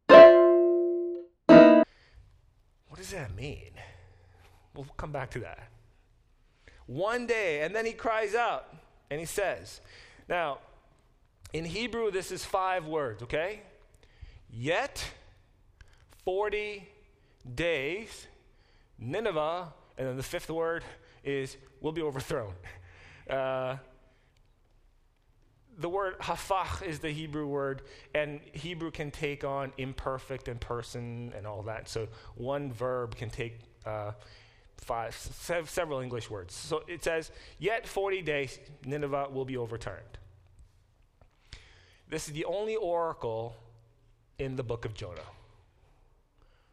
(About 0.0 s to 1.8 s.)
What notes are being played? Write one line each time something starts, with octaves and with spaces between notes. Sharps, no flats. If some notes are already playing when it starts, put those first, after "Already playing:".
F4 C5 D5 E5
A#3 B3 D#4 E4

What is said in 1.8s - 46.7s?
What does that mean? We'll come back to that. One day, and then he cries out and he says, Now, in Hebrew, this is five words, okay? Yet 40 days, Nineveh, and then the fifth word is will be overthrown. Uh, the word hafach is the Hebrew word, and Hebrew can take on imperfect and person and all that. So one verb can take uh, five, several English words. So it says, Yet 40 days, Nineveh will be overturned. This is the only oracle in the book of Jonah.